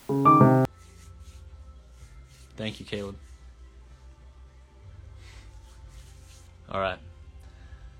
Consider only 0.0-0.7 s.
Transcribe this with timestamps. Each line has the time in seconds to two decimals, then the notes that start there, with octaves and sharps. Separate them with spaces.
0.09 C#3
0.25 D#3 D6
0.41 C3